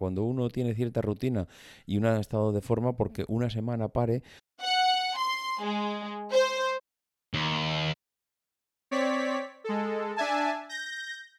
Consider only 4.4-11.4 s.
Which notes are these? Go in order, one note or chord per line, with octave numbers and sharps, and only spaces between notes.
F#5
C6
G#3
C5
D#2
C4 C#5 D5 B6
G#3 A4
D4 E5 G#5 A5
G6 A#6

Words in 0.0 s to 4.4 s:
Cuando uno tiene cierta rutina y un estado de forma, porque una semana pare,